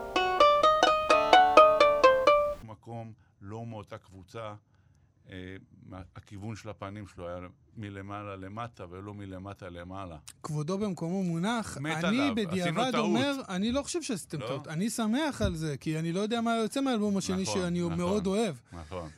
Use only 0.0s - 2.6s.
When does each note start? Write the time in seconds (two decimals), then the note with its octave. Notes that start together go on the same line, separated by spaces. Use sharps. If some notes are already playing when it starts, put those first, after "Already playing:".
Already playing: C3 G3 A#3
0.16 F#4
0.40 D5
0.63 D#5
0.83 F#5
0.87 D#5
1.09 D3 A3 D#5
1.33 F#5
1.57 D#5
1.80 D5
2.04 C5
2.27 D5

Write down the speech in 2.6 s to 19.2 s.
מקום לא מאותה קבוצה. אה, הכיוון של הפנים שלו היה מלמעלה למטה ולא מלמטה למעלה. כבודו במקומו מונח. מת אני עליו, בדיעבד אומר, אני לא חושב שעשיתם לא? טעות. אני שמח על זה, כי אני לא יודע מה יוצא מהאלבום השני נכון, שאני נכון, מאוד אוהב. נכון.